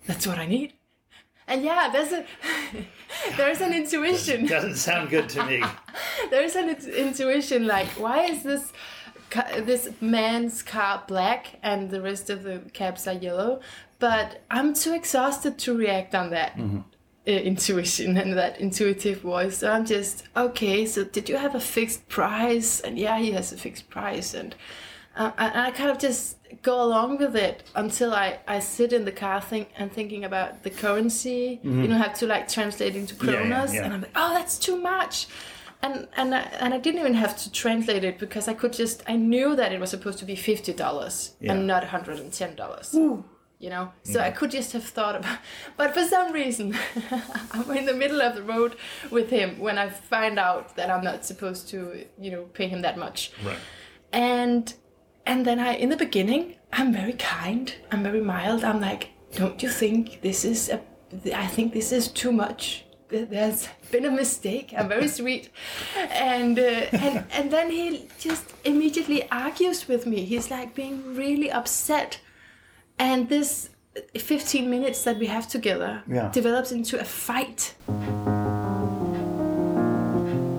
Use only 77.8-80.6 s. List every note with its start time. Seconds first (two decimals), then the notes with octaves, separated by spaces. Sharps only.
77.88 G#2
78.07 G#2
78.26 G#2
78.45 G#2
78.64 G3
78.82 G#2
79.01 F3
79.20 D#4
79.39 D#4
79.58 F3
79.76 A#2
79.94 F3
80.14 F3
80.32 C3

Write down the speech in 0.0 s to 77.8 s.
that's what I need." And yeah, there's a there's an intuition. doesn't sound good to me There's an intuition like, why is this ca- this man's car black and the rest of the cabs are yellow? But I'm too exhausted to react on that. uh, intuition and that intuitive voice. So I'm just okay. So did you have a fixed price? And yeah, he has a fixed price, and uh, and I kind of just go along with it until I, I sit in the car think and thinking about the currency. You know, have to like translate into Mm-hmm. Yeah, yeah, kronas, yeah. and I'm like, oh, that's too much. And and I, and I didn't even have to translate it because I could just I knew that it was supposed to be fifty dollars Yeah. and not hundred and ten dollars you know? So mm-hmm. i could just have thought about but for some reason i'm in the middle of the road with him when i find out that i'm not supposed to you know pay him that much. Right. And and then i in the beginning i'm very kind i'm very mild i'm like don't you think this is a i think this is too much there's been a mistake i'm very sweet and uh, and and then he just immediately argues with me he's like being really upset and this 15 minutes that we have together Yeah. develops into a fight